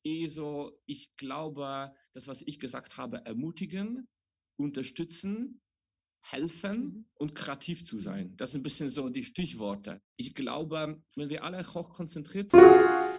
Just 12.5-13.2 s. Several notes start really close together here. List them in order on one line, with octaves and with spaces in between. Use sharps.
F4 F#4 G#4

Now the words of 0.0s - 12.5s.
eh so, ich glaube, das, was ich gesagt habe, ermutigen, unterstützen, helfen mhm. und kreativ zu sein. Das sind ein bisschen so die Stichworte. Ich glaube, wenn wir alle hoch konzentriert